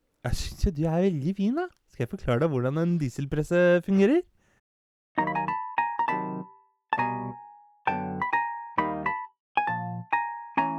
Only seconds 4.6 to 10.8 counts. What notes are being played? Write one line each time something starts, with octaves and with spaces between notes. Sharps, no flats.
D#2 C#3 F#3 A#3 D#4 A#5
B5
G#5 A#5
A5 B5
G#5 A#5
A#5
C3 D#3 F#3 A5 B5
A5
C2 B2 G3 G#5 A#5
F#2 D3 F#3 B3 G5 A5
B5
G#5 A#5
D#2 D#3 G3 A#3 D#4 B5
A5 B5
G#5
A#2 F3 A5
G#5 A#5
E3 A3 C#4 G#5 A#5